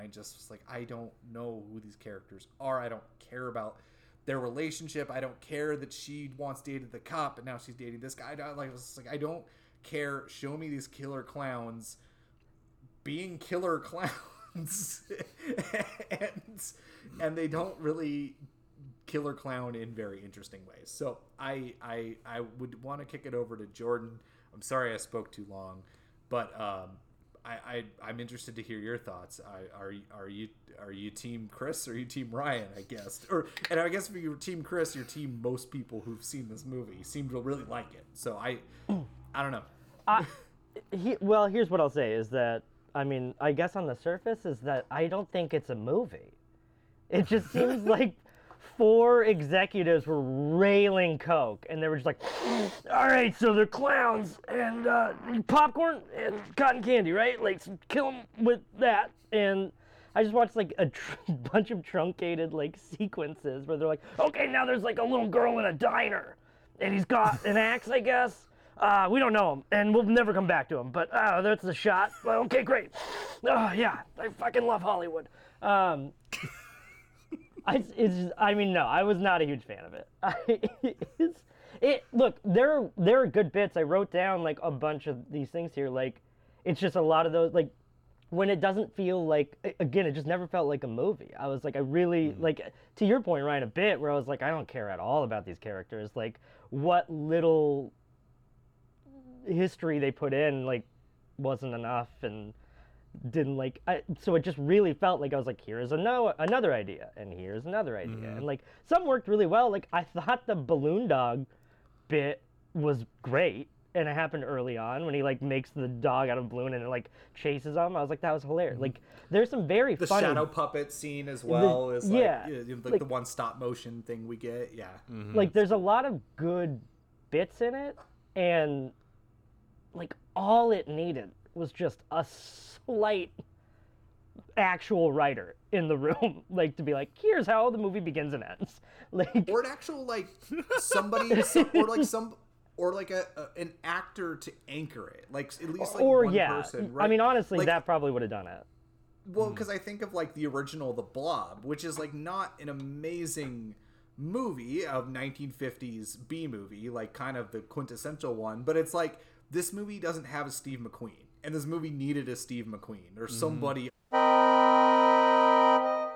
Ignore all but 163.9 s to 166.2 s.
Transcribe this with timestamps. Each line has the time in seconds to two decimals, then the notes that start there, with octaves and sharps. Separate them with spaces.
164.13 C4 A#4 D#5 G5 B5
165.84 D#5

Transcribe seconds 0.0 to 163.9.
I just was like I don't know who these characters are. I don't care about their relationship. I don't care that she once dated the cop and now she's dating this guy. I like, like I don't care. Show me these killer clowns being killer clowns. and and they don't really killer clown in very interesting ways. So I I I would want to kick it over to Jordan I'm sorry I spoke too long, but um, I, I am interested to hear your thoughts. I, are are you are you team Chris or are you team Ryan? I guess, or and I guess if you're team Chris, you're team most people who've seen this movie seem to really like it. So I I don't know. Uh, he, well, here's what I'll say is that I mean I guess on the surface is that I don't think it's a movie. It just seems like four executives were railing coke, and they were just like, "All right, so they're clowns and uh, popcorn and cotton candy, right? Like, so kill them with that." And I just watched like a tr- bunch of truncated like sequences where they're like, "Okay, now there's like a little girl in a diner, and he's got an axe, I guess." Uh, we don't know him, and we'll never come back to him. But uh, that's the shot. Well, okay, great. Oh yeah, I fucking love Hollywood. Um, I, it's just, I mean, no, I was not a huge fan of it. it's, it look, there there are good bits. I wrote down like a bunch of these things here. Like, it's just a lot of those like when it doesn't feel like again, it just never felt like a movie. I was like, I really mm-hmm. like to your point, Ryan, a bit where I was like, I don't care at all about these characters. Like, what little history they put in like wasn't enough and didn't like I, so it just really felt like I was like here's no another idea and here's another idea mm-hmm. and like some worked really well like I thought the balloon dog bit was great and it happened early on when he like makes the dog out of balloon and it like chases him I was like that was hilarious mm-hmm. like there's some very the funny... shadow puppet scene as well the, is like, yeah like, like, the one stop motion thing we get yeah mm-hmm. like there's a lot of good bits in it and like all it needed was just a slight actual writer in the room, like to be like, here's how the movie begins and ends. Like, or an actual like somebody, some, or like some, or like a, a an actor to anchor it, like at least like or one yeah, person. Right? I mean, honestly, Like, that probably would have done it. Well, mm. because I think of like the original The Blob, which is like not an amazing movie of 1950s B movie, like kind of the quintessential one, but it's like this movie doesn't have a Steve McQueen, and this movie needed a Steve McQueen or somebody